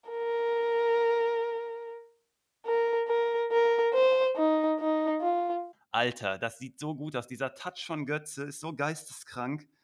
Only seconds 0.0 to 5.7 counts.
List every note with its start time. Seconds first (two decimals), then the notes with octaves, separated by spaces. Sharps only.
0.10 A#4
2.66 A#4
3.08 A#4
3.52 A#4
3.94 C5
4.37 D#4
4.79 D#4
5.22 F4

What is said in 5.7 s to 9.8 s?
Alter, das sieht so gut aus. Dieser Touch von Götze ist so geisteskrank.